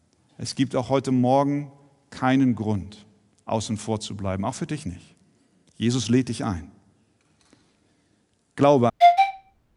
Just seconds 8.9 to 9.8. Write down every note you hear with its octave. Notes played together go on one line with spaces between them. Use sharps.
F5
G5